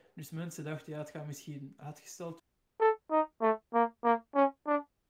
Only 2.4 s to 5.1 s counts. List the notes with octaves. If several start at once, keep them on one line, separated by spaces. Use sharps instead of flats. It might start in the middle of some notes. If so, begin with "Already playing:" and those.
A4
D#4
A3
A#3
A#3
C#4
D4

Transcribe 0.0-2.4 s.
Dus mensen dachten, ja, het gaat misschien uitgesteld